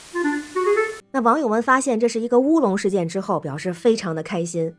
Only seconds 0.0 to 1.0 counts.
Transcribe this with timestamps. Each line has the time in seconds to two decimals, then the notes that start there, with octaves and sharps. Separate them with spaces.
0.15 F4
0.24 D4
0.56 F#4
0.66 G#4
0.76 A4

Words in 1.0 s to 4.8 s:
那网友们发现这是一个乌龙事件之后，表示非常的开心。